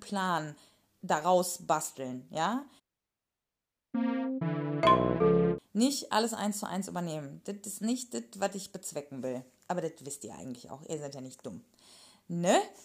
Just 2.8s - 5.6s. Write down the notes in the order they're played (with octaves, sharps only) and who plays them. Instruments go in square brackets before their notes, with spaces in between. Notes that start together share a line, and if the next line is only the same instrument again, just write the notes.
[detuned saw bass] A#3 [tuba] C4
[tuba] D3 [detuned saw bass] E3
[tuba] B1 [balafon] E5 C6
[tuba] C#2 [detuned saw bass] F3 [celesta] A4